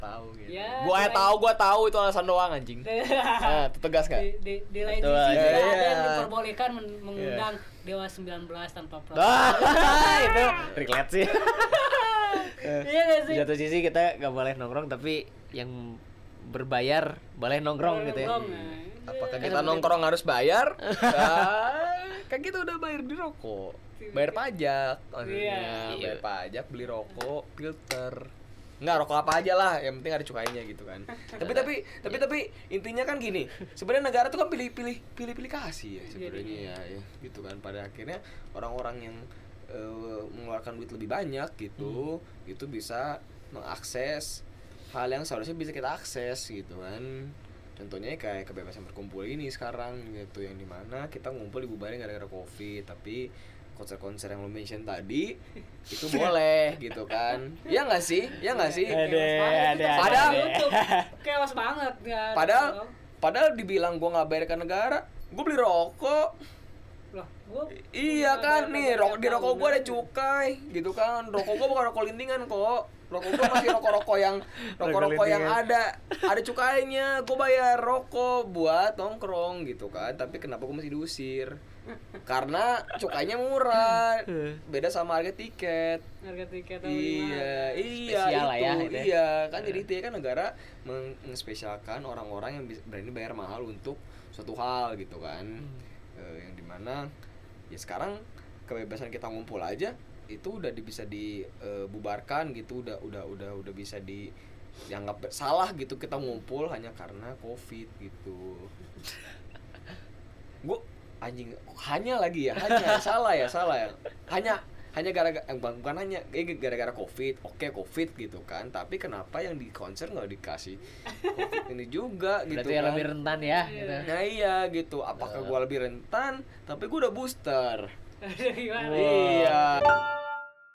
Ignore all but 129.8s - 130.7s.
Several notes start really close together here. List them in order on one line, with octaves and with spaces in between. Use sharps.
D5 A5 F6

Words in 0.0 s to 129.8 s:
tahu gitu. Ya, gua selain- tahu, gua tahu itu alasan doang anjing. Nah, itu tegas gak? di, di, di lain sisi juga iya. ada yang diperbolehkan men- mengundang Dewa 19 tanpa protokol Ah, itu relate sih. iya gak sih satu sisi kita nggak boleh nongkrong tapi yang berbayar boleh nongkrong gitu ya. Nongkrong, nah. Apakah Iya. kita nongkrong harus bayar? Nah, kan kita udah bayar di rokok. Bayar pajak. maksudnya. Iya. Bayar pajak, beli rokok, filter. Enggak, rokok apa aja lah, yang penting ada cukainya gitu kan. tapi tapi tapi tapi intinya kan gini, sebenarnya negara tuh kan pilih-pilih pilih-pilih kasih ya sebenarnya ya, ya gitu kan. Pada akhirnya orang-orang yang eh, mengeluarkan duit lebih banyak gitu, itu bisa mengakses hal yang seharusnya bisa kita akses gitu kan contohnya kayak kebebasan berkumpul ini sekarang gitu yang di mana kita ngumpul dibubarin gara-gara covid tapi konser-konser yang lo mention tadi itu boleh gitu kan. Ya nggak sih? Ya nggak sih? Padahal chaos banget ya padahal padahal dibilang gua nggak bayar ke negara gue beli rokok. Loh gua iya kan nih rokok di rokok gua ada tahun. cukai gitu kan. Rokok gua bukan rokok lintingan kok. Rokok gue masih rokok-rokok yang rokok-rokok yang Regalintingan. ada ada cukainya. Gue bayar rokok buat nongkrong gitu kan. Tapi kenapa gue masih diusir karena cukainya murah. Beda sama harga tiket. Harga tiket iya iya Spesial lah itu ya, itu ya. iya. Kan jadi itu ya kan negara meng- mengspesialkan orang-orang yang berani bayar mahal untuk suatu hal gitu kan. Eh, yang di mana ya sekarang kebebasan kita ngumpul aja itu udah di- bisa dibubarkan gitu. Udah udah udah udah bisa di dianggap salah gitu kita ngumpul hanya karena covid gitu. Gue anjing hanya lagi ya hanya. Salah ya salah ya. Hanya hanya gara-gara eh, bukan hanya eh, gara-gara covid. Oke covid gitu kan. Tapi kenapa yang di konser nggak dikasih covid ini juga gitu berarti kan? lebih rentan ya gitu. nah iya gitu. Apakah gua lebih rentan? Tapi gua udah booster. Gimana? Iya.